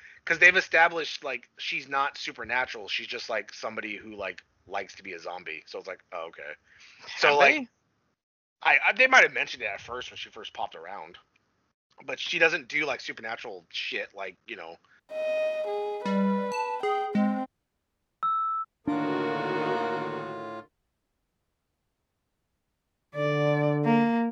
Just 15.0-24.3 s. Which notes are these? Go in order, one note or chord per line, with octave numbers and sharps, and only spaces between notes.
D#5
G#4
G3 B4
A5
G#4 G5
G#3 C4
E6
A2 D3 D#3 A#3 D4 F4 F#4
D3 D5
A#3